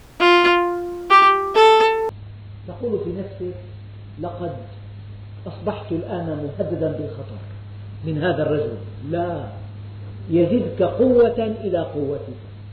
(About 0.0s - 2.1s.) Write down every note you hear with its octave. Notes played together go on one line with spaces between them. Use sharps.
F4
G4
A4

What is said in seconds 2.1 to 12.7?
تقول في نفسك لقد أصبحت الآن مهددا بالخطر من هذا الرجل. لا يزدك قوة إلى قوتك.